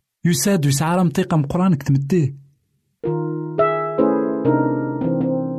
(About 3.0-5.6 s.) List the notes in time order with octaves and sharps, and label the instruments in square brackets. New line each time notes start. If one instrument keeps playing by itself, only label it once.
[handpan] D#3 F4 A#4
G#4 E5
A3 C#4 E4 G#4 B4 C5
C3 D4 D#4 A#4
E3 C4
C4